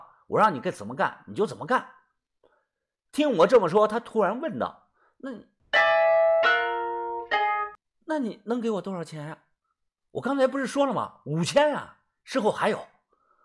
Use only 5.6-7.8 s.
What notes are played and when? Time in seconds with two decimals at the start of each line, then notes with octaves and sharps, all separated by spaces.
5.73 D5 E5 G#5 D6
6.43 F4 A#4 E6 F#6
7.31 G#4 D#5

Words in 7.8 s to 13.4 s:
那你能给我多少钱呀？”我刚才不是说了吗？五千啊！事后还有。